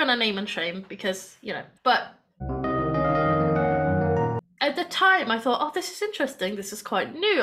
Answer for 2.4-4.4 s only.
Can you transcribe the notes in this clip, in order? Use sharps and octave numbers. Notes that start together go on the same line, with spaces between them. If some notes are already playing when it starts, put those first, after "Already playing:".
Already playing: C2 F#5
C3
C2 D#5
D#3
C#4 D#5
F5
D#3
D#5
F2
A#3
C#4 F#5
D#3
F#2
A#3
A#2 A#5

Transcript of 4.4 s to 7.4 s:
at the time I thought, oh, this is interesting. This is quite new.